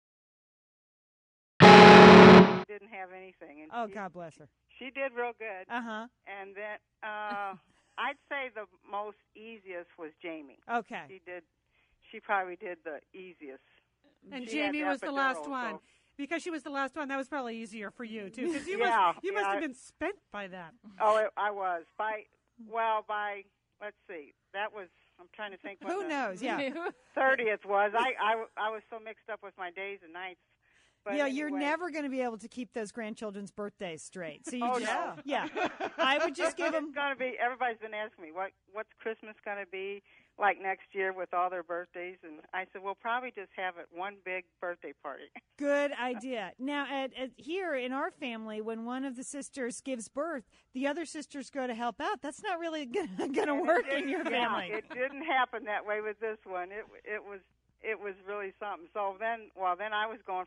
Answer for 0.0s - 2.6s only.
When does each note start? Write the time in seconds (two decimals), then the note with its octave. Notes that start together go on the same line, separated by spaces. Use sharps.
1.62 F#3 A3 G#4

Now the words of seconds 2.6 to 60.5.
didn't have anything, and oh, she, God bless her. she did real good. Uh huh. And then uh, I'd say the most easiest was Jamie. Okay. She did. She probably did the easiest. And She Jamie was the last one. so- Because she was the last one, that was probably easier for you too. Because you Yeah, must you must have been spent by that. Oh, it, I was by. Well, by let's see. That was. I'm trying to think. Who knows? Yeah. Thirtieth was. I, I I was so mixed up with my days and nights. But yeah, you're never going to be able to keep those grandchildren's birthdays straight. So you Oh, just, no. yeah. I would just give them. It's gonna be. Everybody's been asking me what what's Christmas gonna be like next year with all their birthdays, and I said, we'll probably just have it one big birthday party. Good idea. Now, at, at here in our family, when one of the sisters gives birth, the other sisters go to help out. That's not really going to work in your yeah, family. it didn't happen that way with this one. It it was it was really something. So then, well, then I was going